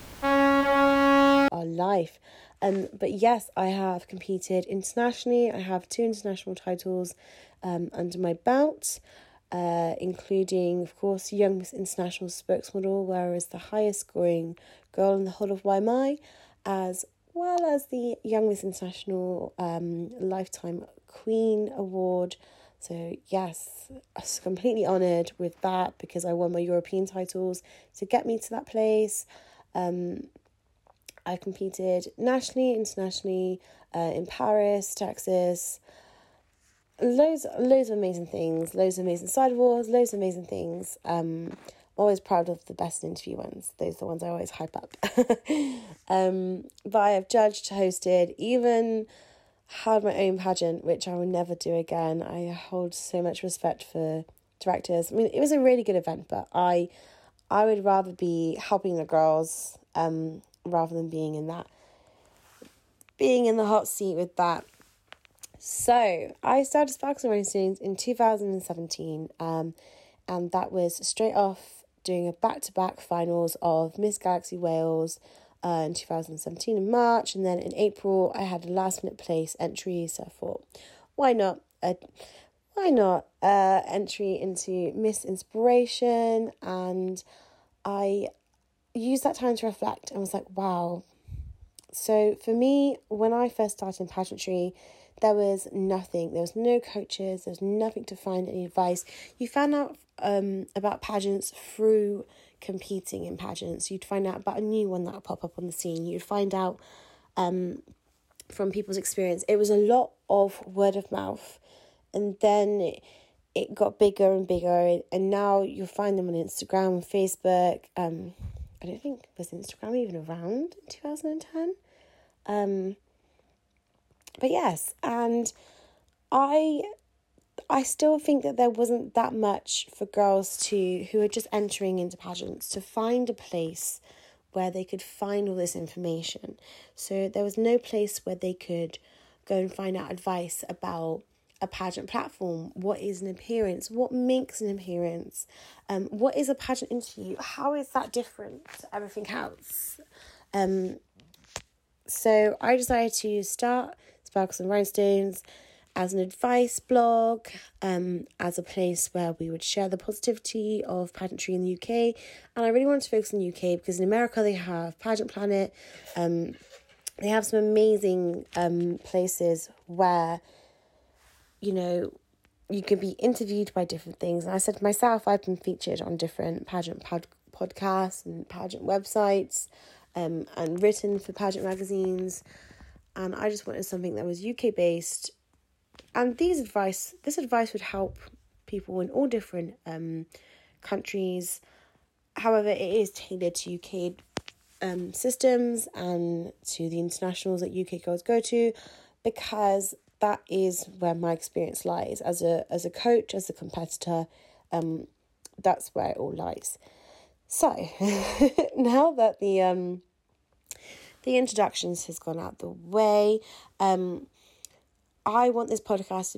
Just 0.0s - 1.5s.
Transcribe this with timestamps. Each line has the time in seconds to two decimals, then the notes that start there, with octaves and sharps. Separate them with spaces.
0.23 C#4
0.64 C#4